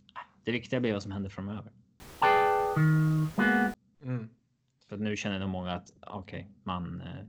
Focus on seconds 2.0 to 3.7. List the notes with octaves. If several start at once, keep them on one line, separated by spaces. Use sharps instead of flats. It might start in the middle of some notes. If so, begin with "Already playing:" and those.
G#4 A#4 B4 D5 G5 A5
D#3
G#3 A#3 B3 F#4